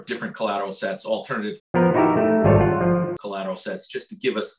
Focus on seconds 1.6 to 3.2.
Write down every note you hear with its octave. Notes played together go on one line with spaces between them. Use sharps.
F3 B3 A#4
D#4 E4 F#4 G4 A#4 E5
A3
G#1 G3 F4 A4 C#5
F4 F#5
F3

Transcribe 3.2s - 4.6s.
collateral sets, just to give us